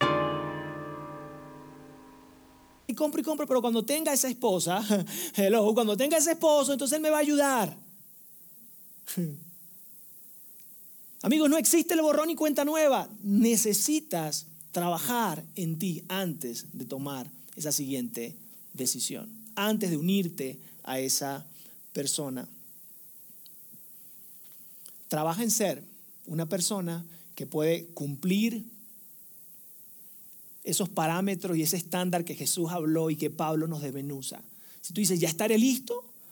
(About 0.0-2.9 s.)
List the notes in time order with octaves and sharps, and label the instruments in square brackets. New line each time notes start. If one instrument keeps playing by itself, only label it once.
[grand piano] F2 D#3 G#3 [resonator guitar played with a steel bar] D3 F4 G#5 [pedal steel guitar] D5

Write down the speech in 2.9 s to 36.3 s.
y compro y compro. Pero cuando tenga esa esposa, hello, cuando tenga ese esposo, entonces él me va a ayudar. Amigos, no existe el borrón y cuenta nueva. Necesitas trabajar en ti antes de tomar esa siguiente decisión, antes de unirte a esa persona. Trabaja en ser una persona que puede cumplir esos parámetros y ese estándar que Jesús habló y que Pablo nos desmenuza. Si tú dices, ¿ya estaré listo?